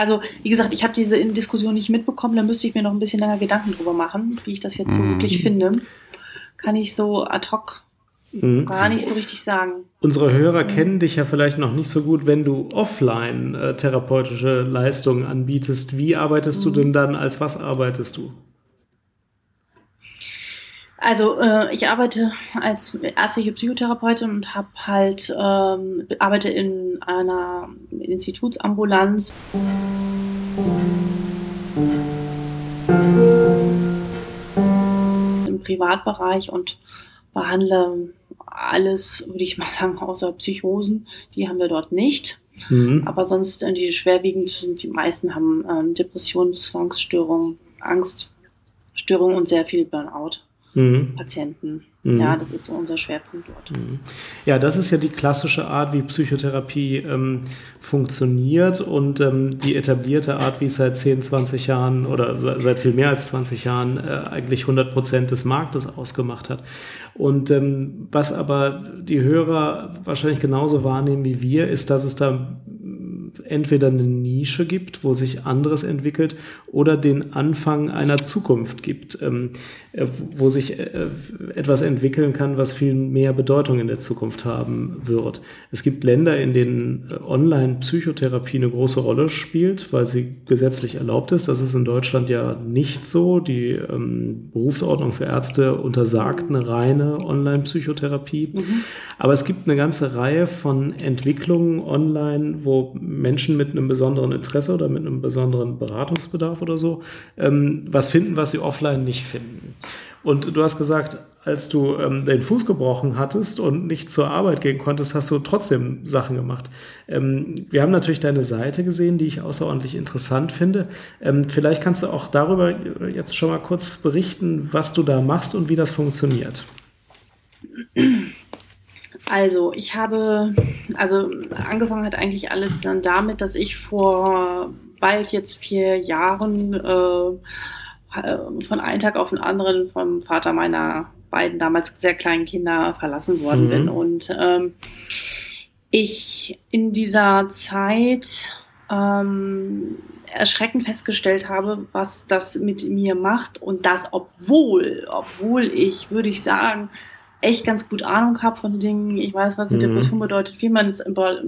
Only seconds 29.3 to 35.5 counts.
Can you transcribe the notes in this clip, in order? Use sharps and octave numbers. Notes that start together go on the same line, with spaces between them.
G3
G3
F3
D3
F3
A#3
F3
G3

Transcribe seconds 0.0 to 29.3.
Also, wie gesagt, ich habe diese Diskussion nicht mitbekommen, da müsste ich mir noch ein bisschen länger Gedanken drüber machen, wie ich das jetzt so mhm. wirklich finde. Kann ich so ad hoc Mhm. Gar nicht so richtig sagen. Unsere Hörer kennen dich ja vielleicht noch nicht so gut, wenn du offline äh, therapeutische Leistungen anbietest. Wie arbeitest mhm. du denn dann? Als was arbeitest du? Also äh, ich arbeite als ärztliche Psychotherapeutin und habe halt ähm, arbeite in einer Institutsambulanz